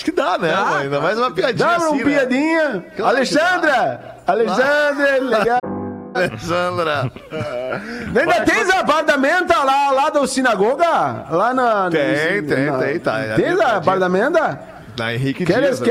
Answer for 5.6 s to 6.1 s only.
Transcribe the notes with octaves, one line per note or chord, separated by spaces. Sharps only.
G1 G2 E3 B3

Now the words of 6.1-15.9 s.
Alexandra. Ainda tens apartamento lá, lá da sinagoga? Lá na. Tem, tem, na- tem, tá. É Tens ali, apartamento? Na Henrique Queres, Dias. ali.